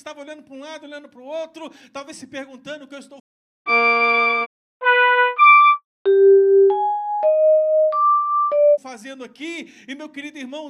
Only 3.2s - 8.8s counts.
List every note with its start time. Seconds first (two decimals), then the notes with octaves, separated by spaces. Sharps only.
3.68 A#3 D6 D7
4.83 B4
5.37 D6
6.06 G4
6.70 G#5
7.23 D#5
7.92 D6
8.52 D5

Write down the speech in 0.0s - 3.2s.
estava olhando para um lado, olhando para o outro, talvez se perguntando o que eu estou